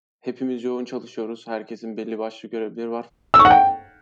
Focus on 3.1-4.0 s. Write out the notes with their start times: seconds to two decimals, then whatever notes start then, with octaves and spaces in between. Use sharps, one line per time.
3.34 E6
3.39 C#6
3.45 F#5
3.50 G5